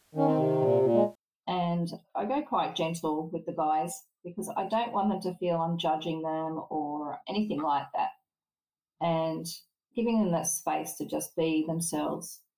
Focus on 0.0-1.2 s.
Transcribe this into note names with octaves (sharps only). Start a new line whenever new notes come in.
D#3 C#4
C4
C3
A#2
A#2
G#3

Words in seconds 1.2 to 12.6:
and I go quite gentle with the guys because I don't want them to feel I'm judging them or anything like that. And giving them that space to just be themselves